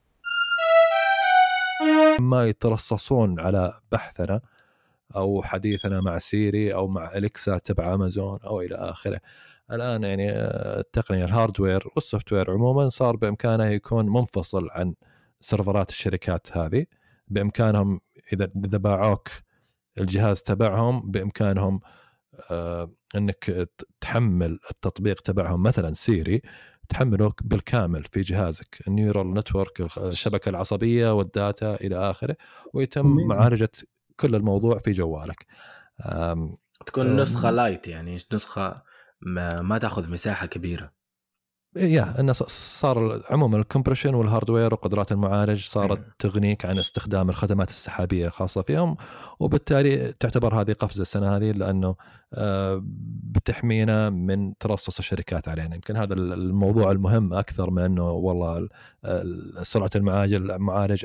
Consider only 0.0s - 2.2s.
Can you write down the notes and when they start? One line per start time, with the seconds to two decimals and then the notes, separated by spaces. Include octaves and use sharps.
0.24 F6
0.58 E5
0.90 G5
1.20 F#5
1.80 D#4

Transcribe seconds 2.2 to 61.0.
ما يترصصون على بحثنا. أو حديثنا مع سيري أو مع أليكسا تبع أمازون أو إلى آخره. الآن يعني آه، التقنية ال hardware وال software عموما صار بإمكانه يكون منفصل عن سيرفرات الشركات هذه. بإمكانهم إذا إذا باعوك الجهاز تبعهم بإمكانهم آه إنك تحمل التطبيق تبعهم. مثلا سيري تحمله بالكامل في جهازك. ال neural network الشبكة العصبية وال data إلى آخره. ويتم معالجة كل الموضوع في جوالك. تكون نسخة lite يعني نسخة ما, ما تأخذ مساحة كبيرة. yeah إنه صار عموما ال compression وال hardware وقدرات المعالج صارت. تغنيك عن استخدام الخدمات السحابية الخاصه فيهم وبالتالي تعتبر هذه قفزة السنة هذه لأنه آه، بتحمينا من ترصص الشركات علينا. يمكن هذا الموضوع المهم أكثر من إنه والله سرعة المعالج المعالج